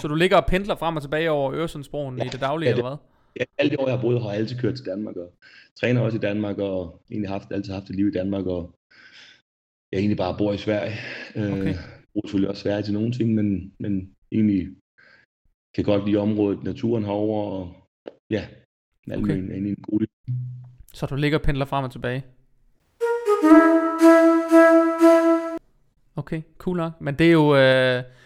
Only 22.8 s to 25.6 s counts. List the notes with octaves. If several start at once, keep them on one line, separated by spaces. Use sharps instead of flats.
A#4
G#4
D#4
E4
E4
E4
E4